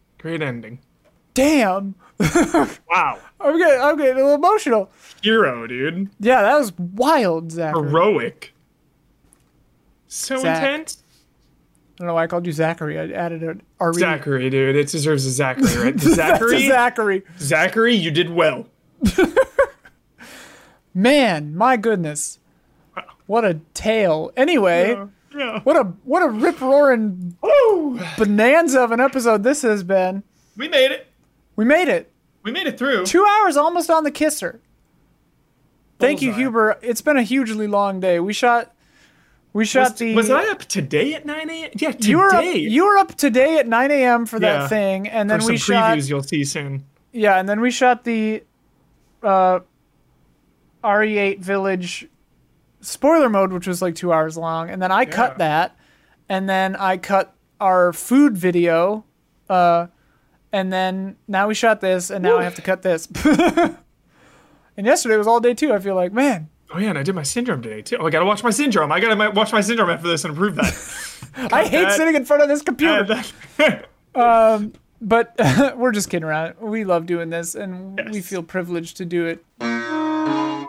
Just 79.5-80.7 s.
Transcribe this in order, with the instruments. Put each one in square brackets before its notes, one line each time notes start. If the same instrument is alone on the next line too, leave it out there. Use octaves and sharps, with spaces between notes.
[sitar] A#2 [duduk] A#3
[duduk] D#4
[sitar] C#3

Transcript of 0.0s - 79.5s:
Great ending. Damn. Wow. I'm getting, I'm getting a little emotional. Hero, dude. Yeah, that was wild, Zach. Heroic. So Zach. intense. I don't know why I called you Zachary. I added an R. Zachary, dude. It deserves a Zachary, right? Zachary. Zachary. Zachary, you did well. Man, my goodness. What a tale. Anyway, Yeah. what a what a rip roaring bonanza of an episode this has been. We made it. We made it. We made it through. Two hours almost on the kisser. Thank you. Huber. It's been a hugely long day. We shot we shot Was, the was I up today at 9 a.m.? Yeah, today. you were up, you were up today at 9 a.m. for that thing, and For then some we shot previews you'll see soon. Yeah, and then we shot the uh, RE8 Village spoiler mode, which was like two hours long, and then I cut that, and then I cut our food video, uh, and then now we shot this, and now I have to cut this. and yesterday was all day too. I feel like, man, Oh yeah, and I did my syndrome today too. Oh, I gotta watch my syndrome. I gotta watch my syndrome after this and improve that. I hate that. sitting in front of this computer. That- but we're just kidding around. We love doing this, and we feel privileged to do it.